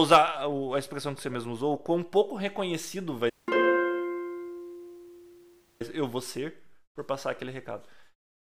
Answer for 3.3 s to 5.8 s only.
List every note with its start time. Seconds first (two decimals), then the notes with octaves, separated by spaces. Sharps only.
3.48 F4 C5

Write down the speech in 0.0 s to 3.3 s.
usar a expressão que você mesmo usou, o quão pouco reconhecido